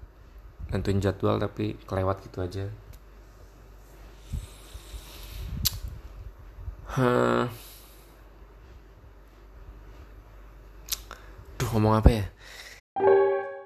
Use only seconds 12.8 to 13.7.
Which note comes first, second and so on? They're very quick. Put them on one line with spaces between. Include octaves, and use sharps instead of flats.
G5 G4 G#5 C#5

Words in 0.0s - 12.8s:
nentuin jadwal tapi kelewat gitu aja Hah. Duh ngomong apa ya?